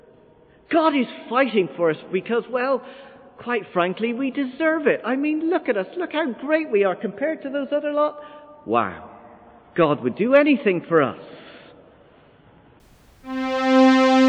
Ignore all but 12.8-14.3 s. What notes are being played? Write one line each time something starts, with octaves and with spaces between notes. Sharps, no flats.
C4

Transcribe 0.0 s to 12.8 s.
God is fighting for us because, well, quite frankly, we deserve it. I mean, look at us. Look how great we are compared to those other lot. Wow. God would do anything for us.